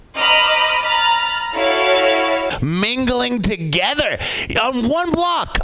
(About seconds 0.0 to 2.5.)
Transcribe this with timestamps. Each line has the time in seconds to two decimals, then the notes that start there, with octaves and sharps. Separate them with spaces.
0.16 C5 D#5 A#5 B5 D6 F6
0.81 A#5 B5 F6 A6
1.54 E4 F#4 A4 C#5 F5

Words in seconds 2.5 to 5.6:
mingling together on one block.